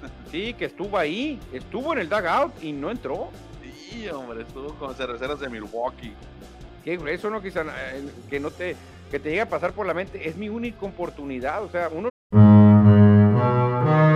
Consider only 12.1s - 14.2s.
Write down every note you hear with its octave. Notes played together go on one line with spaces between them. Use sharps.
G#2
G#2
B2
D#3